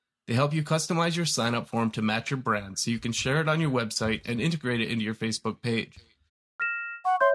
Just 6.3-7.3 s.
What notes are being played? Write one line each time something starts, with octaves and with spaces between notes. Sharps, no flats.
F6 A#6 E7
F#5 C#6
C#5 E5 C6 G6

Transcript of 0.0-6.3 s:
They help you customize your sign up form to match your brand so you can share it on your website and integrate it into your Facebook page.